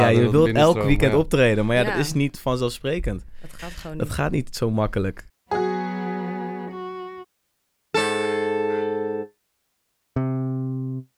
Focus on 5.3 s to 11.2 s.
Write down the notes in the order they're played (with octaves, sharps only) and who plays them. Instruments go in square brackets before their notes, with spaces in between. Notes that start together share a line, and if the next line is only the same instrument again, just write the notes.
[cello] F#3 B3 [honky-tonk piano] F#4 G#4
[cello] F#4
[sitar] G#2 A4
[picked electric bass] C3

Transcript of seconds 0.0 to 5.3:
ja, je wilt elk weekend ja. optreden. Maar ja, Ja. dat is niet vanzelfsprekend. Dat gaat gewoon Dat niet. gaat niet zo makkelijk.